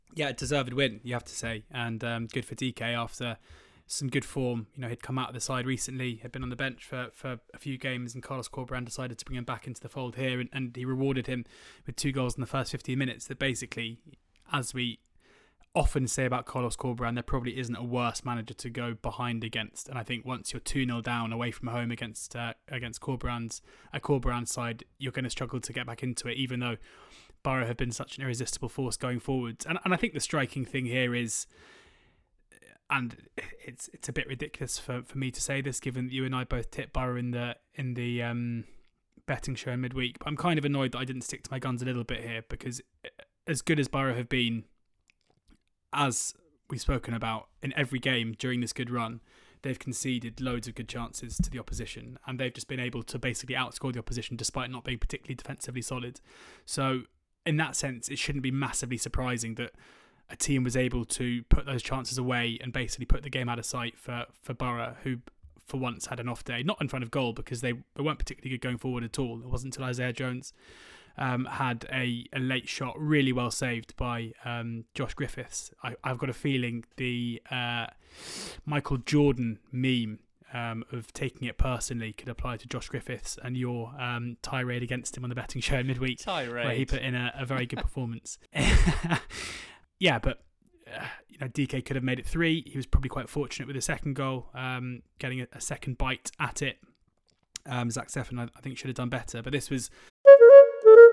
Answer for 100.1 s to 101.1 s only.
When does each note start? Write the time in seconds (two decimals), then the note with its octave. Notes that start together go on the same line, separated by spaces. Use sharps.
100.27 C#5
100.41 A#4
100.50 C#5
100.85 A4
100.96 A#4